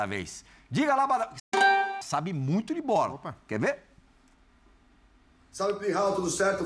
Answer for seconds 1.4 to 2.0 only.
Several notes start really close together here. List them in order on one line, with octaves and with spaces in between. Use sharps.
G4 A#5 G5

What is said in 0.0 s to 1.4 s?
Vez. Diga lá, Badawi.